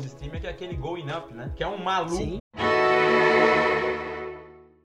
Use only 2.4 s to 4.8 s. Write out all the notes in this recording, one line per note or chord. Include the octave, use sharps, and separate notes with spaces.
D#2 E4 F#4 A4 B4 D#5